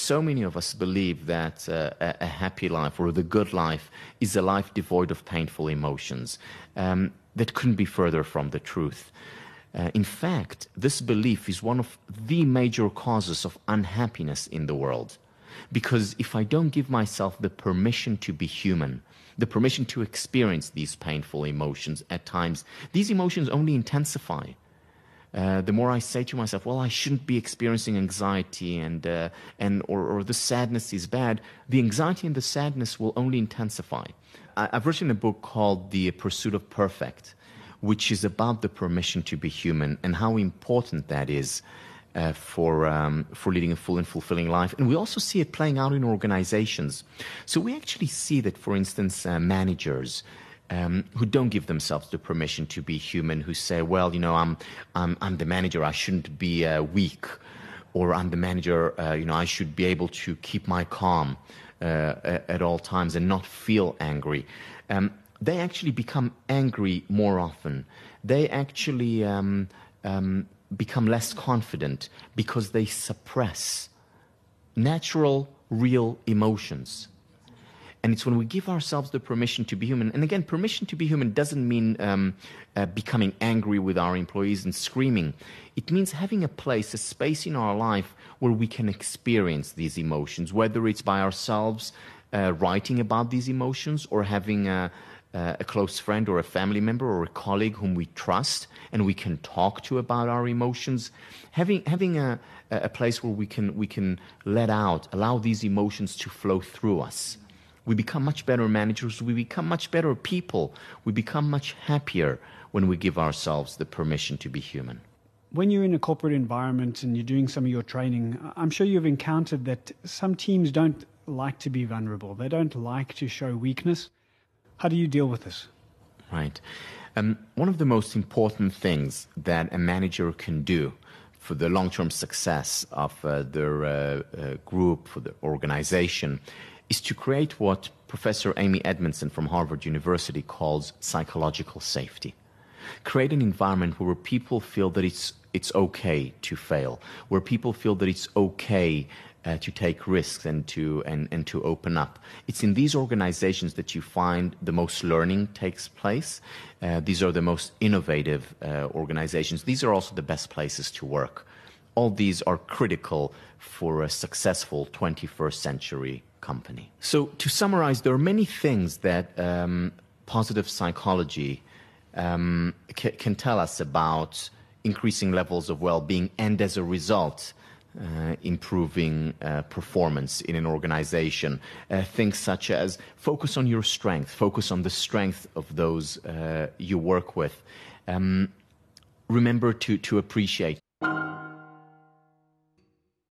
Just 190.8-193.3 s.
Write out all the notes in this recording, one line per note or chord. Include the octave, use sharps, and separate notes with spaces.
D#3 F#5 C6 F6